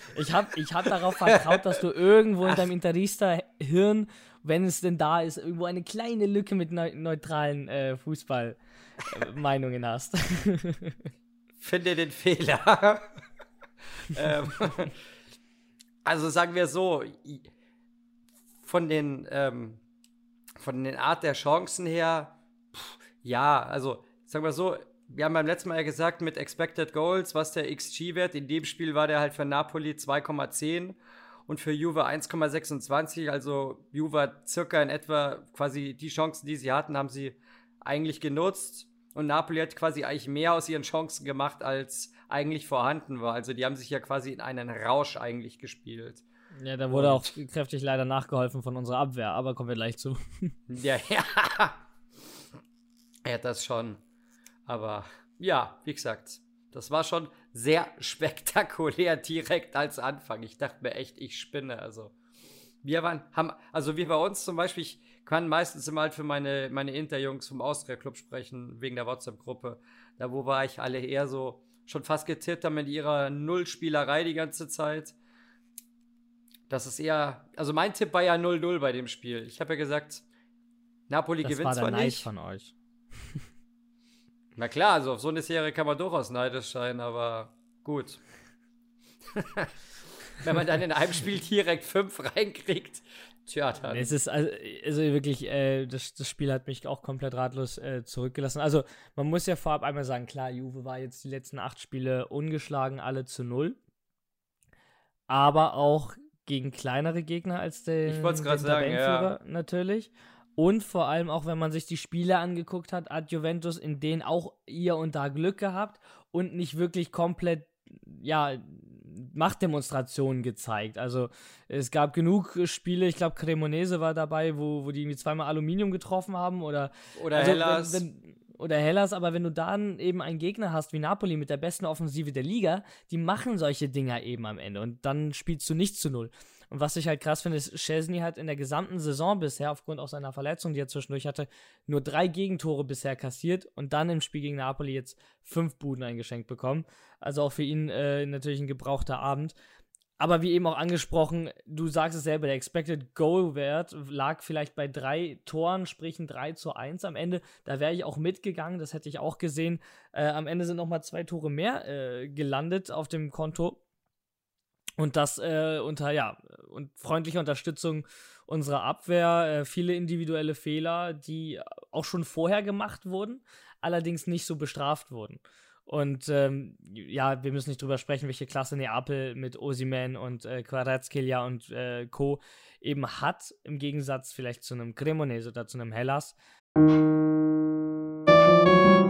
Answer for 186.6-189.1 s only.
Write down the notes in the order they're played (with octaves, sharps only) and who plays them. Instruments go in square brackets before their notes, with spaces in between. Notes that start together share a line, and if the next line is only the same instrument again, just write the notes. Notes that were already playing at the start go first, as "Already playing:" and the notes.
[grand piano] D#3
[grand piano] E3 [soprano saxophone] D5
[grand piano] F3
[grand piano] F#3 [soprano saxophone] C#5
[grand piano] G3